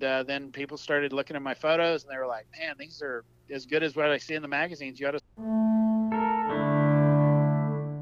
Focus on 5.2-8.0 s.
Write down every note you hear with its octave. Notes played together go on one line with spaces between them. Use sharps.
A3
A4 A#4
D3 A3 D4 E4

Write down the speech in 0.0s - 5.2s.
uh, then people started looking at my photos and they were like, man, these are as good as what I see in the magazines. You ought to